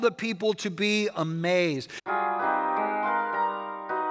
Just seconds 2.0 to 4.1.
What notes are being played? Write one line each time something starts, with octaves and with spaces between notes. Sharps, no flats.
F#3 G3 F4 G#4
C4 D#4 G4 B4
G#3
A#4 B4 F5 C6
G3 A#5
D#4 F#4 B4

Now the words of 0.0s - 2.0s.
the people to be amazed.